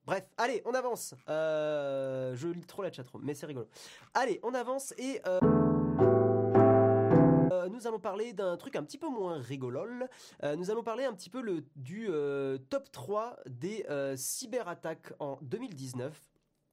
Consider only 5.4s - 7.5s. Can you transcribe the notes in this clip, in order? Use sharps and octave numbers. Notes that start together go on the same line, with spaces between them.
E2 D3 A3
A2 G3 B3 F#4
A2 G3 C4 E4
D2 C3 E3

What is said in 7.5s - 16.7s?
nous allons parler d'un truc un petit peu moins rigolol. nous allons parler un petit peu le, du top 3 des cyberattaques en 2019.